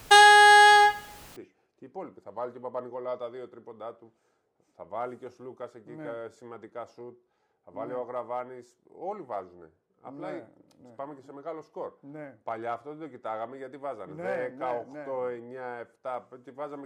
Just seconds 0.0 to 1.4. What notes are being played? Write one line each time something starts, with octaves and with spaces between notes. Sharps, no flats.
G#4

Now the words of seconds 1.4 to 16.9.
Έτσι. Και οι υπόλοιποι. Θα βάλει και ο Παπα-Νικολάου τα δύο τρίποντά του. Θα βάλει και ο Σλούκας εκεί Ναι. κα- σημαντικά σουτ. Θα βάλει ο Αγραβάνης. Όλοι βάζουν. Απλά Ναι, πάμε και σε μεγάλο σκορ. Ναι. Παλιά αυτό δεν το κοιτάγαμε γιατί βάζανε Ναι, 10, ναι, 8, 9, 7 και βάζαμε